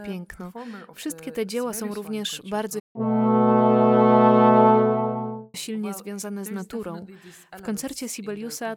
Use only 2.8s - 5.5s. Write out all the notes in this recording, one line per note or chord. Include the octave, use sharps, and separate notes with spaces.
B2 A3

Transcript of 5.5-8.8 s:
silnie związane z naturą. W koncercie Sibeliusa